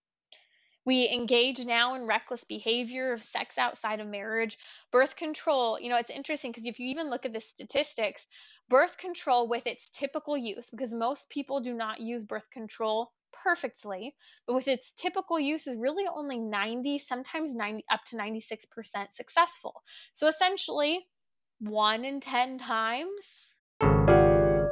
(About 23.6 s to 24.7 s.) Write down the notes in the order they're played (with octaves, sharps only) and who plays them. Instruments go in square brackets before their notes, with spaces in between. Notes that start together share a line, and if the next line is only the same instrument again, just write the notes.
[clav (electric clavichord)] G#1 C#3 A4
[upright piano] F4 G4 F#5 [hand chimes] D5